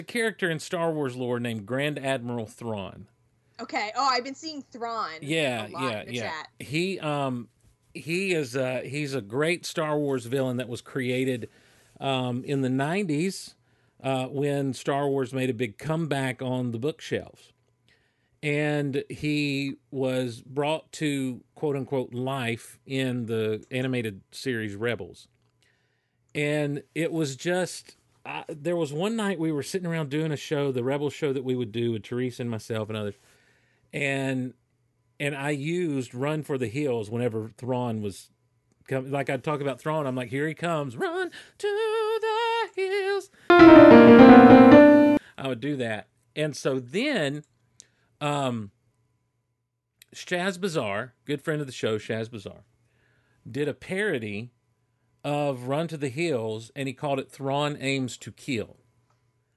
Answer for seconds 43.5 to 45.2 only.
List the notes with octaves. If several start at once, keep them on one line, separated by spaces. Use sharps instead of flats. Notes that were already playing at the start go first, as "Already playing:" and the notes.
Already playing: F4
E4
D#4
D4
A#3
A#3
C4
B3
C4
D4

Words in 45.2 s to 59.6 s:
I would do that, and so then, um, Shaz Bazaar, good friend of the show, Shaz Bazaar, did a parody of Run to the Hills, and he called it Thrawn Aims to Kill.